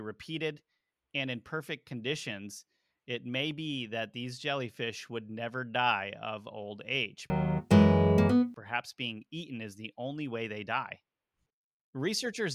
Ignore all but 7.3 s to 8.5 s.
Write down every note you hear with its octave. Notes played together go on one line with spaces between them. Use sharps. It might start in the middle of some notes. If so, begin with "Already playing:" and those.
Already playing: D#2 D#3 F#3
F#2 E3 G#3 G#4
A#3
B3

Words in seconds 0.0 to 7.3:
repeated, and in perfect conditions, it may be that these jellyfish would never die of old age.